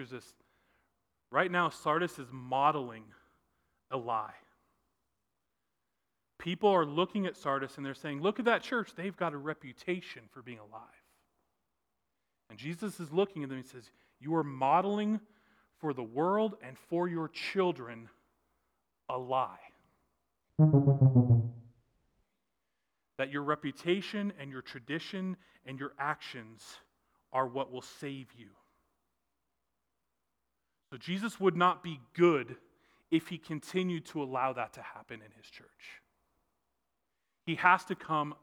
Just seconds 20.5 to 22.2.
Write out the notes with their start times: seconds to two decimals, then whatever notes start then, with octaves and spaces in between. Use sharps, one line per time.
20.59 D#3
20.73 C#3
20.87 C#3
21.01 C3
21.15 B2
21.29 A#2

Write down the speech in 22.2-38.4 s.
That your reputation and your tradition and your actions are what will save you. So Jesus would not be good if he continued to allow that to happen in his church. He has to come